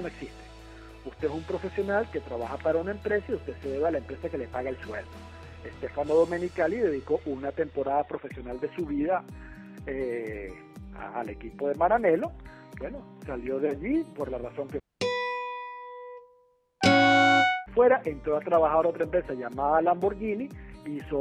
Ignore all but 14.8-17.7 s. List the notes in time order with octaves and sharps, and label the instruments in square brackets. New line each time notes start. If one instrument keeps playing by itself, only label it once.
[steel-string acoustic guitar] B4
[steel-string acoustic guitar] A2 C#4 [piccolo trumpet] F#5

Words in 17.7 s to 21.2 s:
fuera, entró a trabajar a otra empresa llamada Lamborghini, hizo